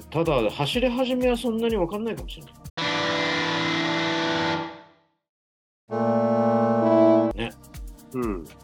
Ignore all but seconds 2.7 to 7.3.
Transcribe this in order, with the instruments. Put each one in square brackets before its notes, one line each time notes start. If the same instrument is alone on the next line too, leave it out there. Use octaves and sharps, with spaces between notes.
[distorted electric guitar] E3 D4
[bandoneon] A#2 A3
[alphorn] E4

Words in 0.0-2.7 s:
ただ、走り始めはそんなに分かんないかもしれない